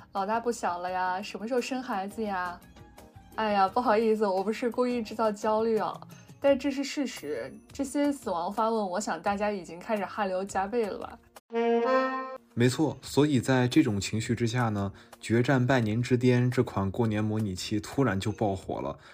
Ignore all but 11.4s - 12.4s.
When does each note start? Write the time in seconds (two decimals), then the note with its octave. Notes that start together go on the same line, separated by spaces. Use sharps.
11.53 A#3
11.80 A#3
11.85 C4